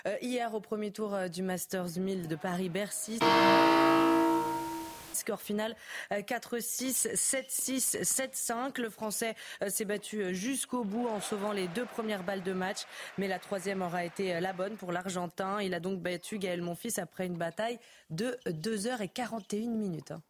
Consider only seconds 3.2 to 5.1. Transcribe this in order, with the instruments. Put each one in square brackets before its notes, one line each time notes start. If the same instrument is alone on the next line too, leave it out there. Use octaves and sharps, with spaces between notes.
[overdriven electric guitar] E4 A#4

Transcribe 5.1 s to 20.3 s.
Score final 4-6, 7-6, 7-5. Le Français s'est battu jusqu'au bout en sauvant les deux premières balles de match. Mais la troisième aura été la bonne pour l'Argentin. Il a donc battu Gaël Monfils après une bataille de 2h41 minutes.